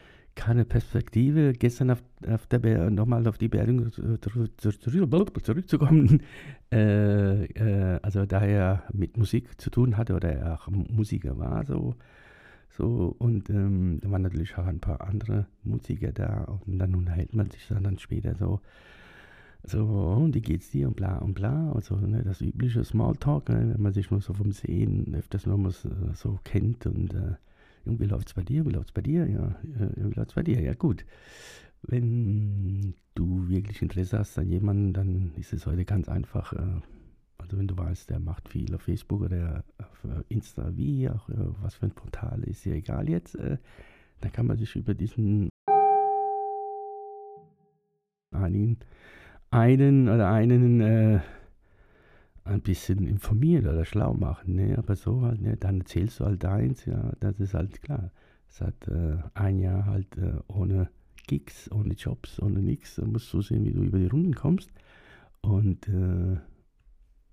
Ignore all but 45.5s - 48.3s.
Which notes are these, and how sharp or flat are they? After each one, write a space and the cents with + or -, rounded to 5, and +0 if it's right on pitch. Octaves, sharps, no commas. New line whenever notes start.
G#4 +0 G5 +0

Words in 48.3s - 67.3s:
einen, einen oder einen äh, ein bisschen informieren oder schlau machen. Ne? Aber so halt, ne? dann erzählst du halt eins, ja, das ist halt klar. Seit äh, ein Jahr halt äh, ohne Gigs, ohne Jobs, ohne nichts. Da musst du sehen, wie du über die Runden kommst. Und äh,